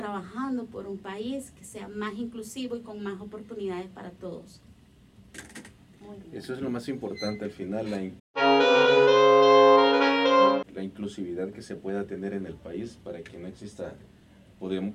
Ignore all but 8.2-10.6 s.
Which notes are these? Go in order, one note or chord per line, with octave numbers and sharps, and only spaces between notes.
C#3 C#4 A#4
C3 B4
D3 A#4
C#3 B4
C5
C5
A#4
B4
C#4 A#4
C5
G3